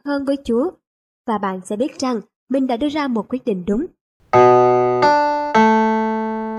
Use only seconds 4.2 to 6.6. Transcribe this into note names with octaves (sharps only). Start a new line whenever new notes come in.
B2
D4
A3